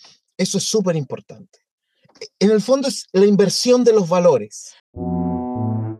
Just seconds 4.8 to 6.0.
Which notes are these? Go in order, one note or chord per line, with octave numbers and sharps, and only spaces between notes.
F2 B2
A2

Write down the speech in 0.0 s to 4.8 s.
Eso es súper importante. En el fondo es la inversión de los valores.